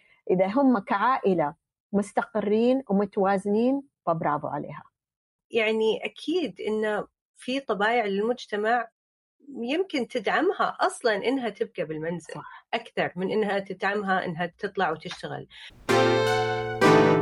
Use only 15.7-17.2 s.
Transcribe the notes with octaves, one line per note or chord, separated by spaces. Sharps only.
A#2 C4 F4 G4 A4 C5
F#5
A#2 D3 E3 A3 D#4 G4 A4 B4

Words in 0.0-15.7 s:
إذا هم كعائلة مستقرين ومتوازنين فبرافو عليها. يعني أكيد إن في طبايع للمجتمع يمكن تدعمها أصلا إنها تبقى بالمنزل صح. أكثر من إنها تدعمها إنها تطلع وتشتغل.